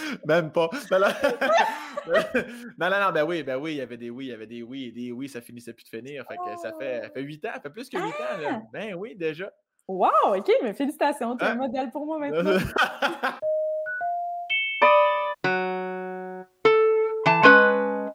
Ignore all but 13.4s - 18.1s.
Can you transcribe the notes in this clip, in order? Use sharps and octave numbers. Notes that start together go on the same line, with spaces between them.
D#5
F#6
F5
C#7 E7 G7
D5 B5 D#6
F#3
A4
E3 A5
G#3 C#4 B4 D#5